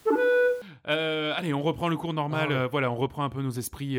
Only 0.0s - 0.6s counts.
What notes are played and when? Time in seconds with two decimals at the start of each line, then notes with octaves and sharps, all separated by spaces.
0.06 A4
0.11 D4
0.17 B4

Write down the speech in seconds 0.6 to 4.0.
Euh, allez, on reprend le cours normal. Ah ouais. euh, voilà, on reprend un peu nos esprits.